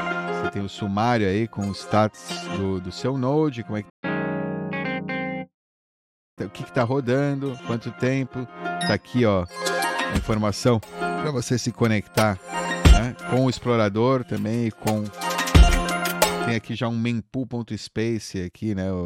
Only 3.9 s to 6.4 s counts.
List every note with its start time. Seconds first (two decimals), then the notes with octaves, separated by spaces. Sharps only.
4.04 F#2 D#3 G#3 C#4
4.73 C#4
4.85 C4
5.09 C4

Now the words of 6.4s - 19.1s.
tá, o que está rodando, quanto tempo. Tá aqui, ó, a informação para você se conectar né, com o explorador também e com tem aqui já um mempool.space aqui, né,